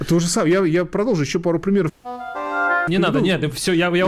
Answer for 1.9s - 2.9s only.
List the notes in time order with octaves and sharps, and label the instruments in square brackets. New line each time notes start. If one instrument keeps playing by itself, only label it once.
[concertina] B3
F5
D4 G4 C5
[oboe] F5
F4